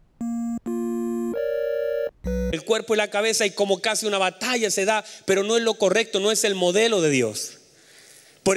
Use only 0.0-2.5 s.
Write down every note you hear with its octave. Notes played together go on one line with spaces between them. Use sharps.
A#3
A#3 F4
A#4 C#5 D5
B1 F#3 B4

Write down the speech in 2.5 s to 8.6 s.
el cuerpo y la cabeza y como casi una batalla se da, pero no es lo correcto, no es el modelo de Dios. Por